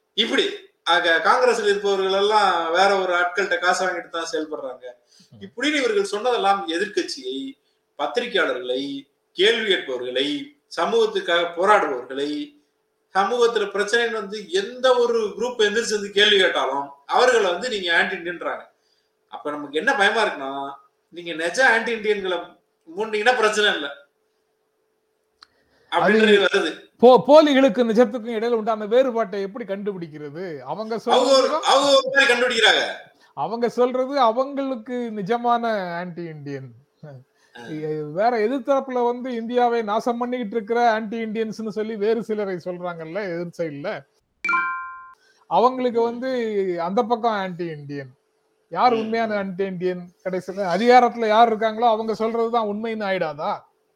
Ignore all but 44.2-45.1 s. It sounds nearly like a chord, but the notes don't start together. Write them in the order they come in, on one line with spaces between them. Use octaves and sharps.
D7 F6 C6 G6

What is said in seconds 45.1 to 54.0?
அவங்களுக்கு வந்து அந்த பக்கம் ஆன்டி இந்தியன் யார். உண்மையான ஆன்டி இந்தியன் கடைசியில அதிகாரத்துல யார் இருக்காங்களோ அவங்க சொல்றதுதான் உண்மைன்னு ஆயிடாதா?